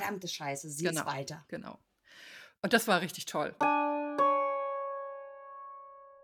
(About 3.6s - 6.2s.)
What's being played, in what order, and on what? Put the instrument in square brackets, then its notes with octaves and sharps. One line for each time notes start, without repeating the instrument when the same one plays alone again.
[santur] D4 G#5
C#5